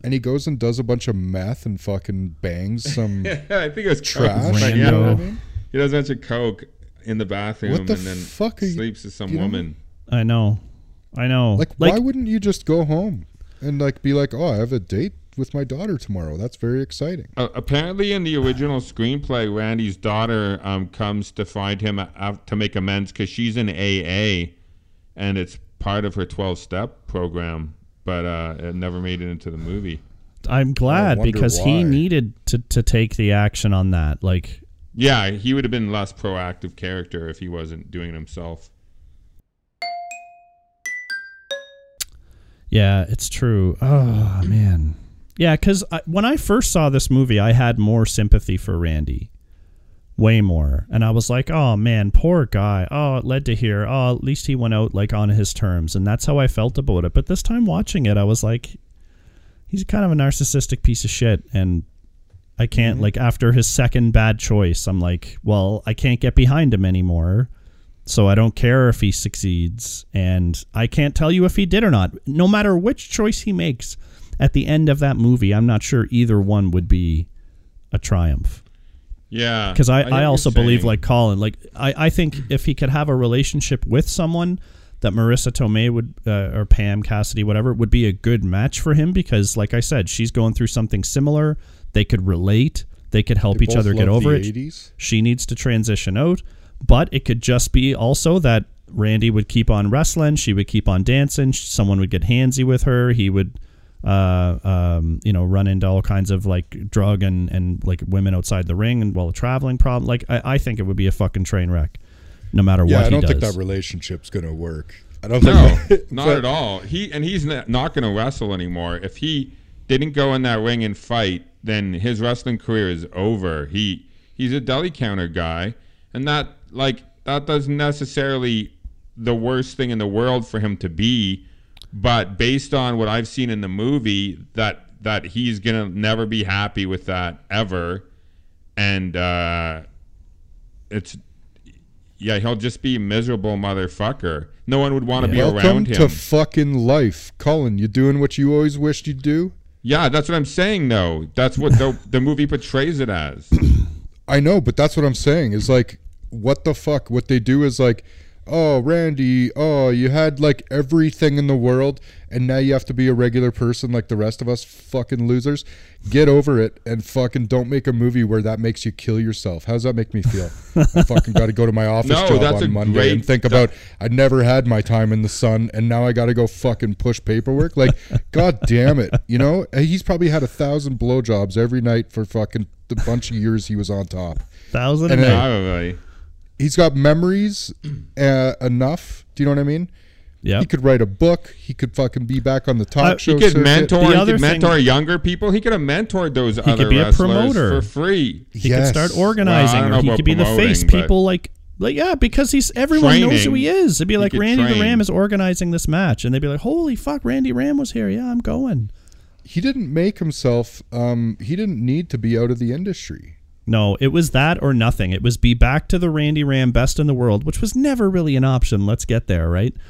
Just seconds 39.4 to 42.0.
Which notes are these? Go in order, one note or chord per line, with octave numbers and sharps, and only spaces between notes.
F5
D#7
B6
G6
C#5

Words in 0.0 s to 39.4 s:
And he goes and does a bunch of meth and fucking bangs some Yeah, I think it was trash. Coke, but You know what I mean? He does a bunch of coke in the bathroom What the and then fuck are you- sleeps with some you know? woman. I know. I know. Like, why wouldn't you just go home and like be like, oh, I have a date with my daughter tomorrow. That's very exciting. Uh, apparently, in the original screenplay, Randy's daughter um, comes to find him uh, to make amends because she's in AA, and it's part of her twelve-step program. But uh, it never made it into the movie. I'm glad wonder because he needed to, to take the action on that. Like, Yeah, he would have been less proactive character if he wasn't doing it himself.